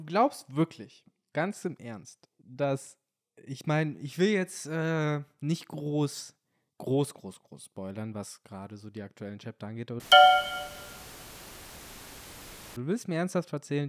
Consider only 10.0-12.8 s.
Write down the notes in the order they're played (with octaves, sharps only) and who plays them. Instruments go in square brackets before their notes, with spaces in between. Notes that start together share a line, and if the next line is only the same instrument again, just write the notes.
[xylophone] D5 F#5 F6 F#7 G7